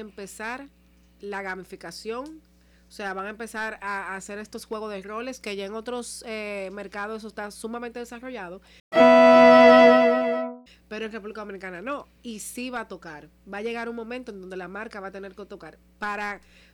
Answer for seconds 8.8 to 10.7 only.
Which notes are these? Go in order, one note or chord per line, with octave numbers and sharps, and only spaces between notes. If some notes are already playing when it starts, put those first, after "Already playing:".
B3 E5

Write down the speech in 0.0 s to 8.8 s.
empezar la gamificación o sea, van a empezar a, hacer estos juegos de roles que ya en otros eh, mercados eso está sumamente desarrollado,